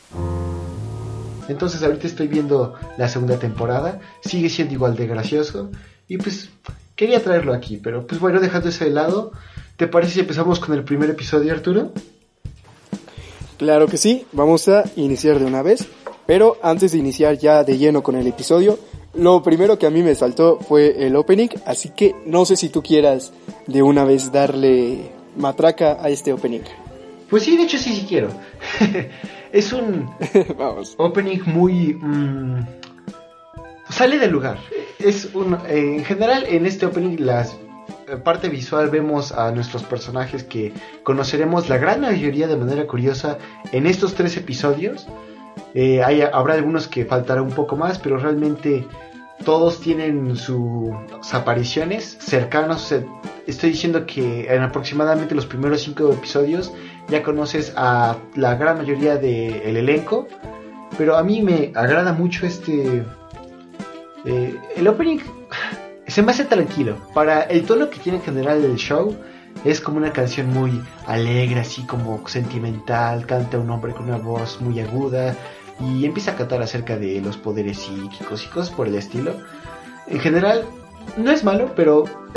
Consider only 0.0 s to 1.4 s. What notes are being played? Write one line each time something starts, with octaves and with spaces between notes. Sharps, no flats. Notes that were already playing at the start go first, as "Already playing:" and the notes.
F2 D#3
A1 D2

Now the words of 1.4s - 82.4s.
Entonces ahorita estoy viendo la segunda temporada. Sigue siendo igual de gracioso. Y pues quería traerlo aquí. Pero pues bueno, dejando eso de lado. ¿Te parece si empezamos con el primer episodio, Arturo? Claro que sí, vamos a iniciar de una vez. Pero antes de iniciar ya de lleno con el episodio, lo primero que a mí me saltó fue el opening, así que no sé si tú quieras de una vez darle matraca a este opening. Pues sí, de hecho sí, sí quiero. es un opening muy... Mm, sale del lugar. Es un, en general en este opening la parte visual vemos a nuestros personajes que conoceremos la gran mayoría de manera curiosa en estos tres episodios. Eh, habrá algunos que faltará un poco más, pero realmente todos tienen sus apariciones cercanos. estoy diciendo que en aproximadamente los primeros cinco episodios ya conoces a la gran mayoría del elenco. Pero a mí me agrada mucho este... Eh, el opening se me hace tranquilo. Para el tono que tiene en general el show, es como una canción muy alegre, así como sentimental. Canta un hombre con una voz muy aguda y empieza a cantar acerca de los poderes psíquicos y cosas por el estilo. En general, no es malo, pero